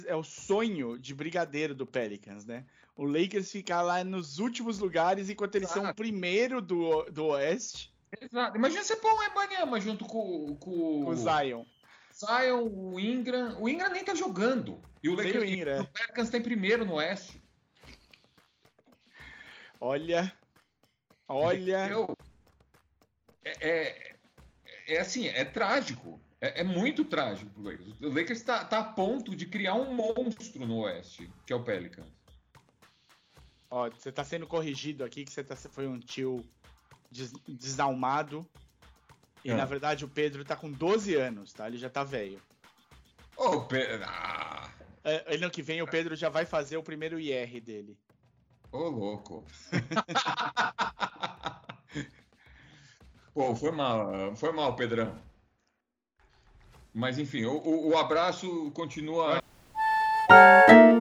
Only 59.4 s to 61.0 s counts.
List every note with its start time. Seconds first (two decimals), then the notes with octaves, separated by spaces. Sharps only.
59.75 A5
60.29 G3 G4 A4 C#5 F#5 A5 A#5 F6
60.67 A#3 D#4 F4 A4 E5